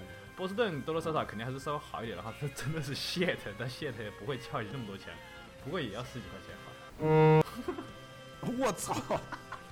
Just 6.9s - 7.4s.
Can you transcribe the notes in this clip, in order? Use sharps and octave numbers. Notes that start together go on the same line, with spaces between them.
D#3